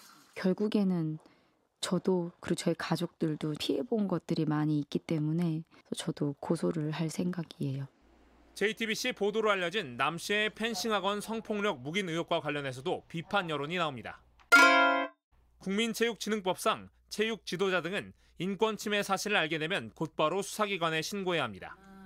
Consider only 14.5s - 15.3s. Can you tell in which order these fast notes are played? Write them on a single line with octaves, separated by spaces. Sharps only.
F5 C#4 E4 C5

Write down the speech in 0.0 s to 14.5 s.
결국에는 저도 그리고 저희 가족들도 피해본 것들이 많이 있기 때문에 저도 고소를 할 생각이에요. JTBC 보도로 알려진 남 씨의 펜싱 학원 성폭력 묵인 의혹과 관련해서도 비판 여론이 나옵니다.